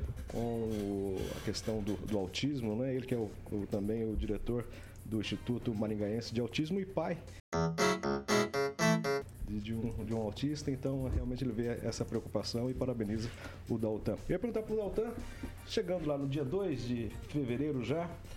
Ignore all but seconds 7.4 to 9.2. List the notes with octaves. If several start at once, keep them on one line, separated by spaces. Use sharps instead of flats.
E2
C#3 F#3 C#4 E4
C#2
B2 G#3 C#4 E4
C#3
E3 A3 E4
C#3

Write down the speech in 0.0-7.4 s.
com a questão do, do, autismo. Né, ele que é o, o, também o diretor do Instituto Maringaense de Autismo e pai